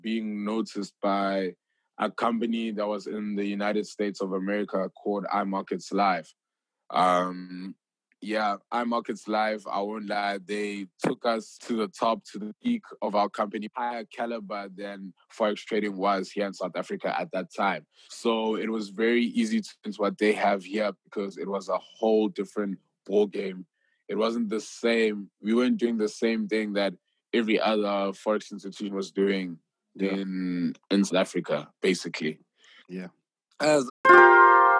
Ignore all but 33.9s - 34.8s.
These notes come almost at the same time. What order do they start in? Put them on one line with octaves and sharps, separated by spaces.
C5 F4 G4 A#4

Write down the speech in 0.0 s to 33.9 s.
being noticed by a company that was in the United States of America called iMarkets Live. Um, yeah, iMarkets Live, I won't lie, they took us to the top, to the peak of our company, higher caliber than Forex trading was here in South Africa at that time. So it was very easy to what they have here because it was a whole different ball game. It wasn't the same. We weren't doing the same thing that every other Forex institution was doing Yeah. in in South Africa, basically. Yeah. As